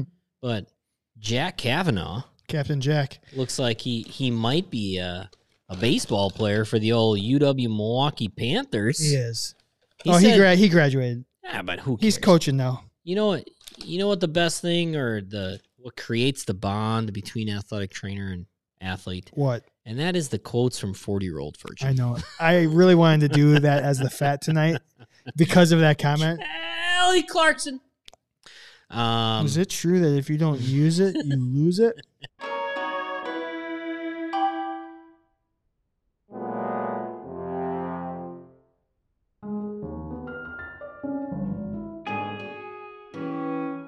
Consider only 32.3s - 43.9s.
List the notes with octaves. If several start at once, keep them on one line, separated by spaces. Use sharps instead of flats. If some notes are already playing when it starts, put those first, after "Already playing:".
D#4 A4 A#4 C#5
D#4 F#4
E4 B4
G5 B5 D6
A#2 F#3 G#3 A3 B3
F2 C3
G#3
G#4
D#2
B3
F6
F6
A6
D5
C#4
G1
G#1
E4
G#2 B2 D3 G#4 G#5
F#4
E3 C#4 G4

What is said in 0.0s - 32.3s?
but Jack Kavanaugh Captain Jack. looks like he he might be a, a baseball player for the old UW Milwaukee Panthers. He is. He oh, he said- gra- he graduated. Yeah, but who? He's coaching now. You know what? You know what the best thing or the what creates the bond between athletic trainer and athlete, What? And that is the quotes from Forty Year Old Virgin. I know. I really wanted to do that as the fat tonight because of that comment. Ellie Clarkson. Um, Is it true that if you don't use it, you lose it?